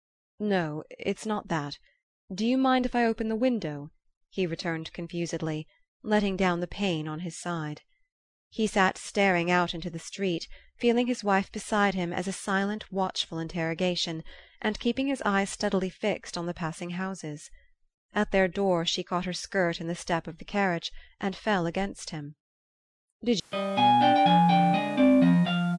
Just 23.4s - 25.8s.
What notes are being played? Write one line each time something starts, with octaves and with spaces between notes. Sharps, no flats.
G3 D#5
B2 G#5
D4 G5
G5
F3 G#5
D3 G5
G#3 D#5
C4 D5
F3 D#5
F3 F5